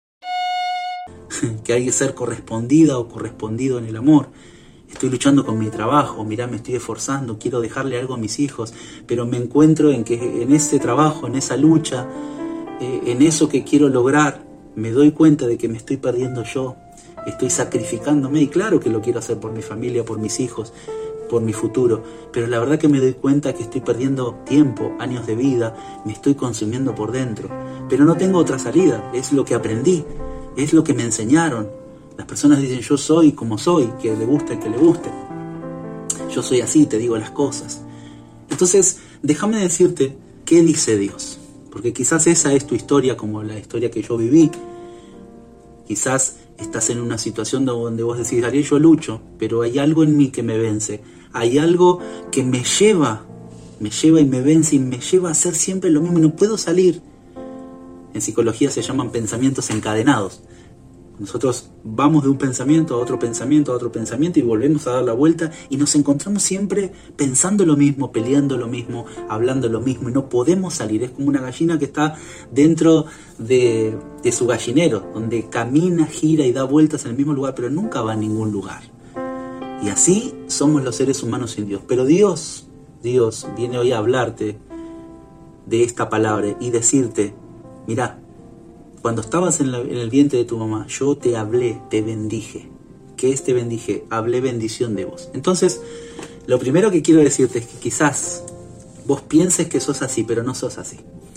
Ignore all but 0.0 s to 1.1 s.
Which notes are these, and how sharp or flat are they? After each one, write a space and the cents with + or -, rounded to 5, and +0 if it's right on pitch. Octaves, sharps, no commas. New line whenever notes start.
F#5 -35